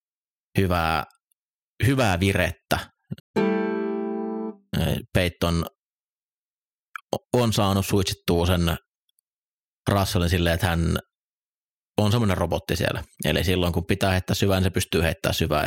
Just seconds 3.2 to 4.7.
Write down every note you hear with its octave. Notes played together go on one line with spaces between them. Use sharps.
G3 A3 E4 G4 A4